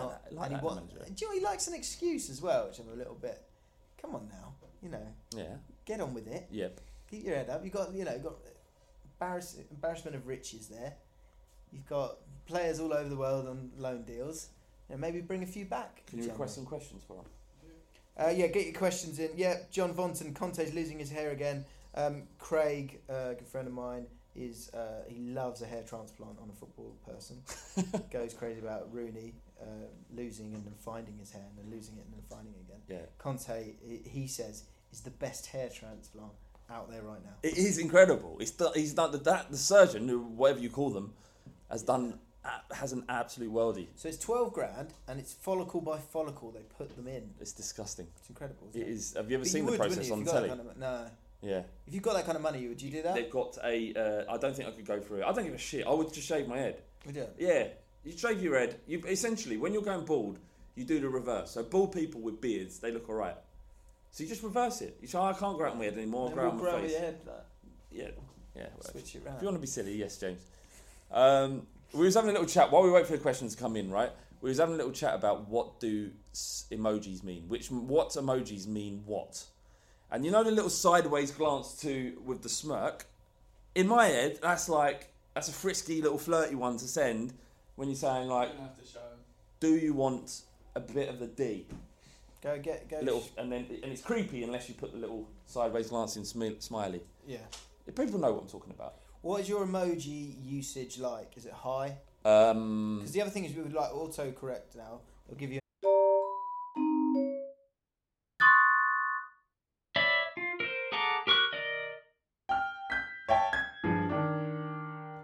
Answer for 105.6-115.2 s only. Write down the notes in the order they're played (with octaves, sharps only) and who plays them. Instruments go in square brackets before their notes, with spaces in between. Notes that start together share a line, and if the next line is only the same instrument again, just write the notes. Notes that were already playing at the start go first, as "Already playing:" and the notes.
[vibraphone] G4 D5 A#5
B5
C4 D#4 A#5
C#5
[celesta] C6 C#6 D#6 F#6 A6
[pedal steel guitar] C#5 D5 E5 B5
F4
A#4 C5
G#4 A4 F#5 A#5 D6
G4 A#4 C#6 D6 F#6
A#4 D5 D#5
[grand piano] G5 F6
G6 B6
C#5 E5 G5 A5
G#6
G2 F3 G#4
D#3 D4